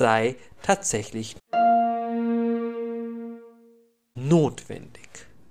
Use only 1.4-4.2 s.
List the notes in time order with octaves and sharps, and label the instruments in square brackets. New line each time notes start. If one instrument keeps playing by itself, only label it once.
[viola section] A#3 [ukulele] F5